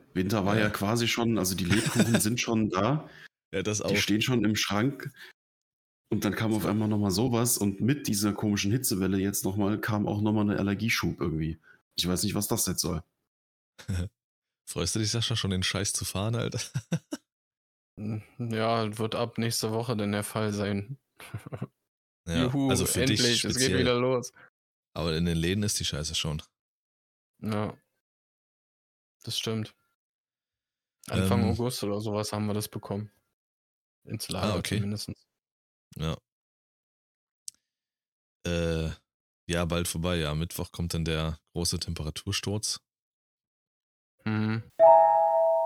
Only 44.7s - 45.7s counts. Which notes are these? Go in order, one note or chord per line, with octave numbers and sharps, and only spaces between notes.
E5 G#5 A#5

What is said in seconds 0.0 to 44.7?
Winter war Ja. ja quasi schon, also die Lebkuchen sind schon da, Ja, das auch. die stehen schon im Schrank. Und dann kam auf einmal nochmal sowas und mit dieser komischen Hitzewelle jetzt nochmal kam auch nochmal eine Allergieschub irgendwie. Ich weiß nicht, was das jetzt soll. Freust du dich, Sascha, schon den Scheiß zu fahren, Alter? Ja, wird ab nächste Woche dann der Fall sein. Ja, Juhu, also für endlich, dich es geht speziell. wieder los. Aber in den Läden ist die Scheiße schon. Ja. Das stimmt. Anfang Ähm. August oder sowas haben wir das bekommen. Ins Lager Ah, okay. zumindest. Ja. Äh, ja, bald vorbei. Ja, Mittwoch kommt dann der große Temperatursturz. Mhm.